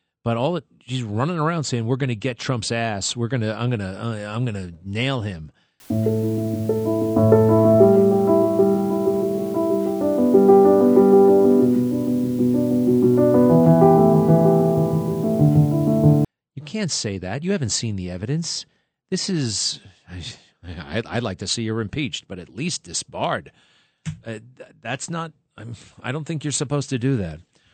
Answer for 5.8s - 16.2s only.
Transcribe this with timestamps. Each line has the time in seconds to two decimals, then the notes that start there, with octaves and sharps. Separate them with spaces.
5.90 A2
6.06 A4
6.22 E4
6.37 A3
6.53 A2
6.69 A4
6.85 E4
7.01 A3
7.16 A2
7.32 A4
7.49 E4
7.64 A3
7.80 G3
7.96 G3
8.11 G4
8.27 E4
8.43 G3
8.59 G3
8.74 G4
8.90 E4
9.06 G3
9.22 G3
9.38 G4
9.54 E4
9.70 G3
9.86 G4
10.01 D4
10.18 B3
10.34 G3
10.48 G4
10.65 D4
10.80 B3
10.96 G3
11.12 G4
11.28 D4
11.44 B3
11.59 B2
11.75 B2
11.91 D4
12.07 B3
12.23 B2
12.39 B2
12.54 D4
12.71 B3
12.87 B2
13.02 B2
13.17 D4
13.34 B3
13.49 E3
13.66 E3
13.81 G4
13.98 A3
14.13 E3
14.28 E3
14.45 G4
14.61 A3
14.76 E3
14.92 E3
15.08 G4
15.23 A3
15.39 D3
15.55 D3
15.71 E4
15.87 A3
16.03 D3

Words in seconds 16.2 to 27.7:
You can't say that. You haven't seen the evidence. This is I, would like to see her impeached, but at least disbarred. Uh, that's not. I'm, I don't think you're supposed to do that.